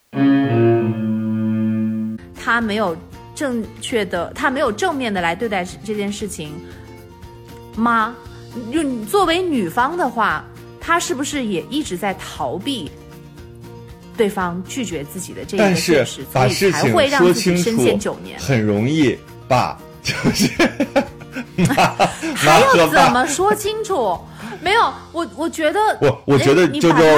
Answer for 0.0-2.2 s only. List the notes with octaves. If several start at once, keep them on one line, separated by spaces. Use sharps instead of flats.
C#3
A#2
A2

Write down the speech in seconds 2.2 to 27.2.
他没有正确的，他没有正面的来对待这件事情吗？就作为女方的话，她是不是也一直在逃避对方拒绝自己的这个事实，所以才会让自己深陷九年？很容易。爸就是还要怎么说清楚？没有，我我觉得，我我觉得周周，